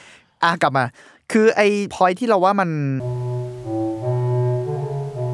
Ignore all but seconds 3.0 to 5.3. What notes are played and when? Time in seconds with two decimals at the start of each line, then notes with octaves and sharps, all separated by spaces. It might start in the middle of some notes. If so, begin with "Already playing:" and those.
Already playing: B2
3.64 A2
4.01 B2
4.66 D3
4.77 C#3
5.14 B2